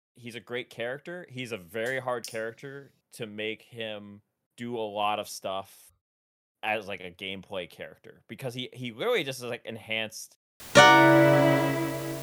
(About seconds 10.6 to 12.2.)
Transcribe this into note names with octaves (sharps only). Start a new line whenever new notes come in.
C#3 E4 A#4 D5 F#5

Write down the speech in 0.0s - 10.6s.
he's a great character. He's a very hard character to make him do a lot of stuff as like a gameplay character because he he literally just is like enhanced